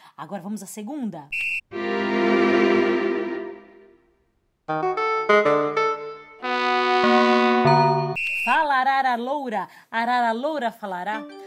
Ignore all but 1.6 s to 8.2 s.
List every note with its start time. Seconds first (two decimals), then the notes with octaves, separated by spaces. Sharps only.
1.74 G#3 C4 E4 F4 G4 A#4
4.69 D#3
4.82 F#4
4.97 A4
5.29 G#3
5.45 D3
5.77 A4
6.44 B3 F#4
7.04 A#3
7.65 D3 A#5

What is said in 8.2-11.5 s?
Falarara loura, arara loura falará.